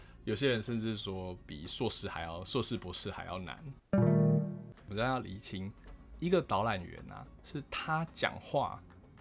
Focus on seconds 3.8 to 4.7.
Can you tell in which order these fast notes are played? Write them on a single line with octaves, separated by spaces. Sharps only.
G3 A#2 D#3 A3